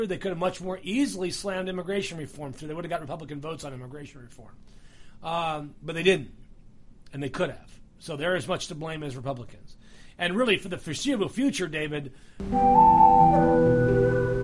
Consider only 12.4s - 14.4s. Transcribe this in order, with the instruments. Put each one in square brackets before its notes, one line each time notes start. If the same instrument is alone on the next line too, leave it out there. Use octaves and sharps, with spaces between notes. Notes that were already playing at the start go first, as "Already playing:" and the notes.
Already playing: [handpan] G3
[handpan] B3 [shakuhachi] G5
[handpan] E3 [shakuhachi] A5
[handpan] B3 [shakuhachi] G5
[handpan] E3
[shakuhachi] D5
B4
[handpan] B3
B2
G4
G4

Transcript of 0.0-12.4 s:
They could have much more easily slammed immigration reform through. They would have got Republican votes on immigration reform. Um, but they didn't. And they could have. So they're as much to blame as Republicans. And really, for the foreseeable future, David,